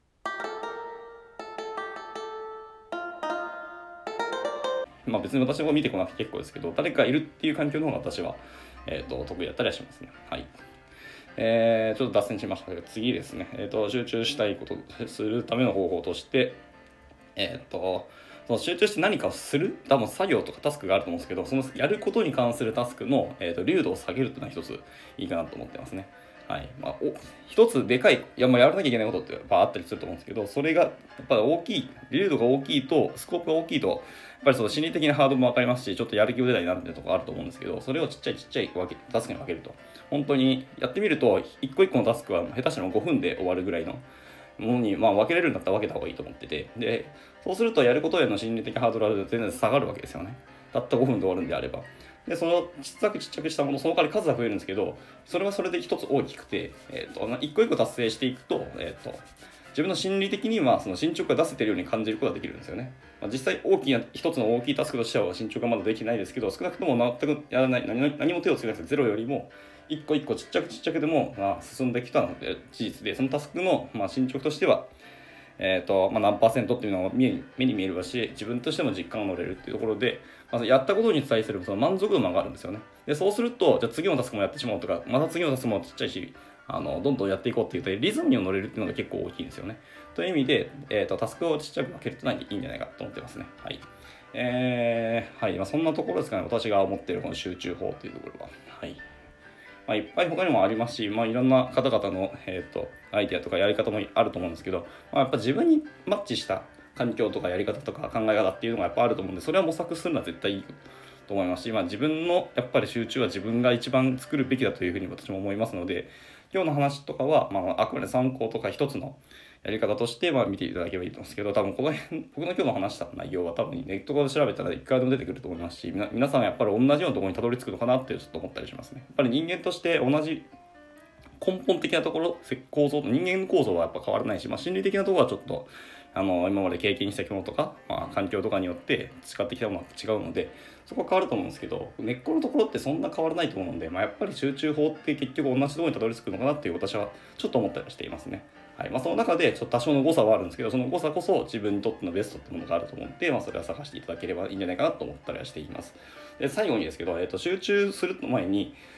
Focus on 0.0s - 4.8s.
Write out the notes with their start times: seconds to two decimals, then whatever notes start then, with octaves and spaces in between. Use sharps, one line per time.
0.25 G4
0.40 A#4
0.44 A4
0.63 A#4
1.39 A4
1.58 A4
1.77 G4
1.96 A4
2.15 A4
2.92 F4
3.23 D#4
3.30 F4
4.07 A4
4.19 A#4
4.33 C5
4.45 D5
4.64 C5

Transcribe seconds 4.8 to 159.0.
まあ別に私も見てこなくて結構ですけど、誰かいるっていう環境の方が私は、えっ、と、得意だったりはしますね。はい。えー、ちょっと脱線しましたけど、次ですね。えっ、と、集中したいことするための方法として、えっ、と、その集中して何かをする多分作業とかタスクがあると思うんですけど、そのやることに関するタスクの、えーと、流度を下げるっていうのは一ついいかなと思ってますね。はい。まあ、お一つでかい、いや、まあ、やらなきゃいけないことってやっぱあったりすると思うんですけど、それが、やっぱり大きい、流度が大きいと、スコープが大きいと、やっぱりその心理的なハードもわかりますし、ちょっとやる気も出ないなってとこあると思うんですけど、それをちっちゃいちっちゃい分けタスクに分けると。本当にやってみると、一個一個のタスクは下手したら5分で終わるぐらいの ものに、まあ、分けれるんだったら分けた方がいいと思ってて、で、そうするとやることへの心理的ハードルは全然下がるわけですよね。たった5分で終わるんであれば。で、そのちっちゃくちっちゃくしたもの、その代わり数は増えるんですけど、それはそれで一つ大きくて、えっ、ー、と、一個一個達成していくと、えっ、ー、と、自分の心理的にはその進捗が出せてるように感じることができるんですよね。まあ、実際大きな、一つの大きいタスクとしては進捗がまだできてないですけど、少なくとも全くやらない、何何も手をつけないゼロよりも、一個一個ちっちゃくちっちゃくでも、まあ、進んできたので事実で、そのタスクの、まあ、進捗としては、え、ー、と、まあ、何パーセントっていうのが目に目に見えるし、自分としても実感が乗れるっていうところで、まずやったことに対するその満足度も上がるんですよね。で、そうすると、じゃあ次のタスクもやってしまうとか、また次のタスクもちっちゃいし、あの、どんどんやっていこうっていうと、リズムにも乗れるっていうのが結構大きいんですよね。という意味で、え、ー、と、タスクをちっちゃく分けるってのはいいんじゃないかと思ってますね。はい。えー、はい。まあ、そんなところですかね。私が思っているこの集中法というところは。はい。まあ、いっぱい他にもありますし、まあ、いろんな方々の、えーと、アイデアとかやり方もあると思うんですけど、まあ、やっぱ自分にマッチした環境とかやり方とか考え方っていうのがやっぱあると思うんでそれは模索するのは絶対いいと思いますし、まあ、自分のやっぱり集中は自分が一番作るべきだというふうに私も思いますので今日の話とかは、まあ、あくまで参考とか一つのやり方として、まあ、見ていただければいいと思うんですけど、多分この辺、僕の今日の話した内容は多分ネットで調べたら一回でも出てくると思いますし、皆さんやっぱり同じようなところにたどり着くのかなってちょっと思ったりしますね。やっぱり人間として同じ根本的なところ、構造、人間構造はやっぱ変わらないし、まあ、心理的なところはちょっと、あの、今まで経験したものとか、まあ、環境とかによって培ってきたものは違うので、そこは変わると思うんですけど、根っこのところってそんな変わらないと思うので、まあ、やっぱり集中法って結局同じところにたどり着くのかなっていう私はちょっと思ったりしていますね。はい。まあ、その中でちょっと多少の誤差はあるんですけど、その誤差こそ自分にとってのベストってものがあると思って、まあ、それは探していただければいいんじゃないかなと思ったりはしています。で、最後にですけど、え、ー、と、集中する前に、